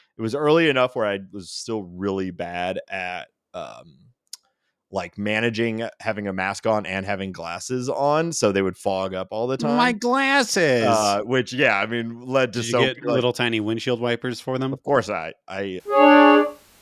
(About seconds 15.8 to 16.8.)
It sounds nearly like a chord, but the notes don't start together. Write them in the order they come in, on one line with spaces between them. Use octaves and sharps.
G#4 C#5 D4 D5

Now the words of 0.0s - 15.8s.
it was early enough where I was still really bad at um like managing having a mask on and having glasses on so they would fog up all the time. My glasses. uh, which yeah, I mean led to Did you so get like, little tiny windshield wipers for them? of course I I